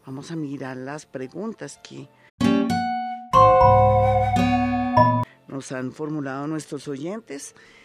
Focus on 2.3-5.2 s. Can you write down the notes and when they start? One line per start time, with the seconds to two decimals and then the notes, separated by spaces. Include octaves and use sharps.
2.41 G3 A#3 C#4
2.70 F#5
3.33 A1 G#2 D#3 C5 F#5 C6 C#6
3.61 C2 G#2 E3 B5
4.36 B3 C#5
4.97 A#2 E3 D#5 B5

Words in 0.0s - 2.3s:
Vamos a mirar las preguntas que